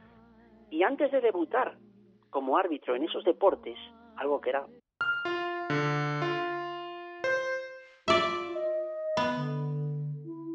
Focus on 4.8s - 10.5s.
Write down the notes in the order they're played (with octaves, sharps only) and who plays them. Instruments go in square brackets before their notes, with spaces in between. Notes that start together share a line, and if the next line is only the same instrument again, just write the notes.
[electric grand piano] F6
F4
D3
F4
C5
[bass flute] F4 [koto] D5 E5
[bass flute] D#5
[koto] B3
[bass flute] D3
E4